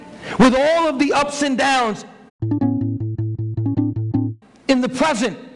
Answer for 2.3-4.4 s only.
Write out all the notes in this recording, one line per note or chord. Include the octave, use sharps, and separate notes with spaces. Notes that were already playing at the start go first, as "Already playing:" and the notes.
A2
D4
A2 B3 C#4
A2
A2
A2
A2
A2
C#4
A2 C4 D4
A2
A2 C4 D4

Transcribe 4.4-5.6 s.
in the present,